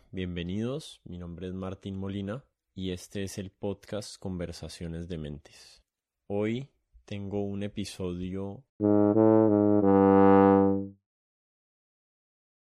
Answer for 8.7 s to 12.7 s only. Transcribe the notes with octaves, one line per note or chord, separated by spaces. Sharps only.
G#2
A2
G#2
G2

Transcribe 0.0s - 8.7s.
bienvenidos, mi nombre es Martín Molina y este es el podcast Conversaciones de Mentes. Hoy tengo un episodio